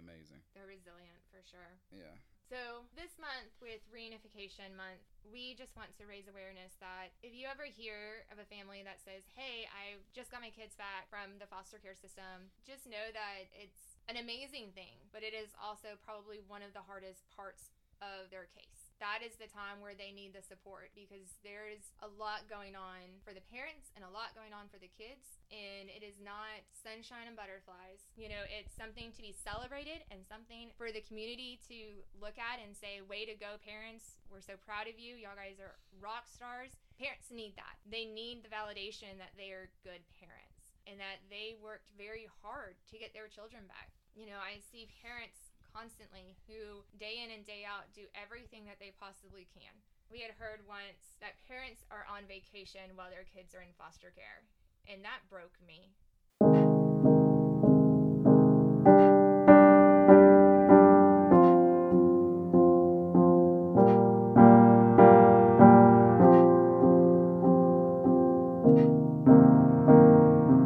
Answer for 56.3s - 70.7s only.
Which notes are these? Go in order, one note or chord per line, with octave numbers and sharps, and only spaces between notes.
C3 D#3 G#3
C3 D#3 G#3
C3 D#3 G#3
C3 D#3 G#3
G3 D4 G4
G3 D4 G4
G3 D4 G4
G3 D4 G4
F3 C4 F4
F3 C4 F4
F3 C4 F4
F3 C4 F4
A#2 G3 A#3
A#2 G3 A#3
A#2 G3 A#3
A#2 G3 A#3
F3 C4 G4
F3 C4 G4
F3 C4 G4
F3 C4 G4
C3 D#3 A#3
C3 D#3 A#3
C3 D#3 A#3
C3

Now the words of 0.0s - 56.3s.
amazing. they're resilient for sure Yeah. So, this month with Reunification Month, we just want to raise awareness that if you ever hear of a family that says, Hey, I just got my kids back from the foster care system, just know that it's an amazing thing, but it is also probably one of the hardest parts of their case. That is the time where they need the support because there is a lot going on for the parents and a lot going on for the kids, and it is not sunshine and butterflies. You know, it's something to be celebrated and something for the community to look at and say, Way to go, parents. We're so proud of you. Y'all guys are rock stars. Parents need that. They need the validation that they are good parents and that they worked very hard to get their children back. You know, I see parents constantly who day in and day out do everything that they possibly can. We had heard once that parents are on vacation while their kids are in foster care, and that broke me